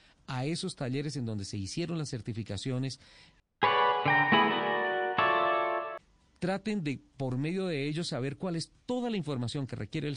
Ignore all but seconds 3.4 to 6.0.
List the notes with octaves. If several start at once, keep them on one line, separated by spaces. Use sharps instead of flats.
G#4 B4 C#5 D5 F#5
D3 G5 A#5
A3 B3 E4 G#4 B5
F#4 A#4 D5
F4 A4 C#5 D5 E5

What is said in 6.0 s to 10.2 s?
traten de, por medio de ellos, saber cuál es toda la información que requiere el